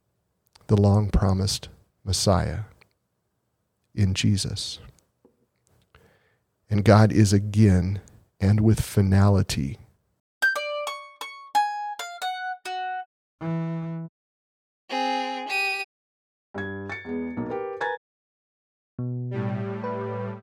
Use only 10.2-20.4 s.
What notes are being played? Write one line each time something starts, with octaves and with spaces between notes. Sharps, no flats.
G6
D5
C#6
C#6
G#5
F5
F#5
F#4
E3
C4 G#4
G4 D#7
G2 G#6
A6 C#7
E2 G#3 B3
B1 A#3
G4 A#4 B4
A#4 B4 G#5 A#5 G#6 A6
B2
A2 G3
B4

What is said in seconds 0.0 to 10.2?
the long promised Messiah in Jesus. And God is again and with finality